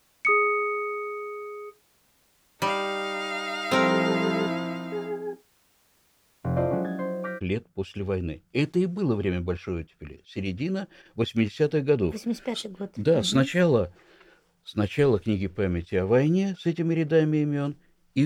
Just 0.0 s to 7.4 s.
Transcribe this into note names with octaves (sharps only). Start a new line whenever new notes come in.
G#4 D#6 C#7
G3 D#4 F5
F3 G3 C4 E4 A4 A#4
G#4
F1
E4 F4 A4 C5 D5 D#5
F#3 G#3 C#4
G#6 A6
C5
D6 F6 G6 A#6 B6